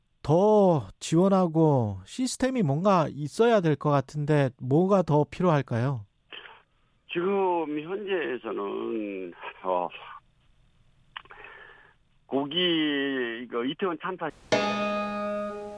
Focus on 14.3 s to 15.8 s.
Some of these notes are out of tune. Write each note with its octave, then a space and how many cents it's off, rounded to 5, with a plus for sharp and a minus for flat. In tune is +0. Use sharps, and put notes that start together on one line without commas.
G#3 -10 D#5 +0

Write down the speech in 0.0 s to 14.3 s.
더 지원하고 시스템이 뭔가 있어야 될것 같은데 뭐가 더 필요할까요? 지금 현재에서는 어 고기 이거 이태원 참사